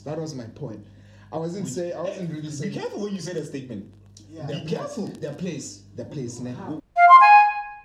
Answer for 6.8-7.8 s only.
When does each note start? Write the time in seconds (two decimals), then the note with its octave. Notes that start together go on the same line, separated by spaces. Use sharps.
6.97 F5
7.09 C6
7.21 G#5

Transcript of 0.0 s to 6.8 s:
That was my point. I wasn't saying I wasn't really Be saying careful when you say that statement. Yeah. Their Be careful. Their place, their place, man.